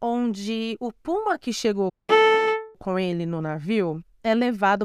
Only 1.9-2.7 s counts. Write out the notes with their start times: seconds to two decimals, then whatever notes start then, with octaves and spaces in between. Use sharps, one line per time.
2.09 A4